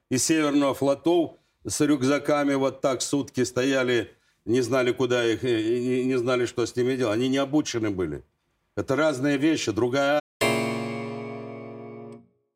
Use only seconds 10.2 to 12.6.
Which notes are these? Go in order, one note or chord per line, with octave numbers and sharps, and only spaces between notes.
A#2 C#3 E4 G5 A#5 C6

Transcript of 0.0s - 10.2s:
и Северного флотов с рюкзаками вот так сутки стояли, не знали, куда их, не, не знали, что с ними делать. Они не обучены были. Это разные вещи, другая